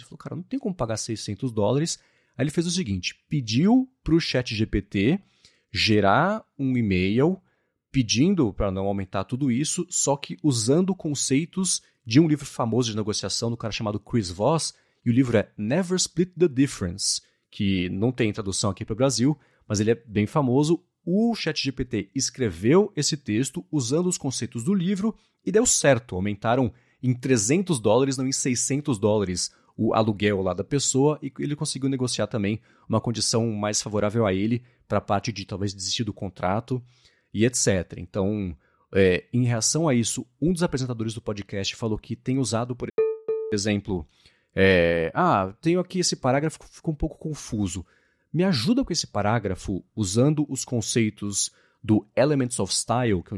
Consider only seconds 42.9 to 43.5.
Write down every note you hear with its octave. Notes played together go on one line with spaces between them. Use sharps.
A4
A4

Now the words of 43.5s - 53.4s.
exemplo, é, ah, tenho aqui esse parágrafo que ficou um pouco confuso me ajuda com esse parágrafo usando os conceitos do Elements of Style, que é o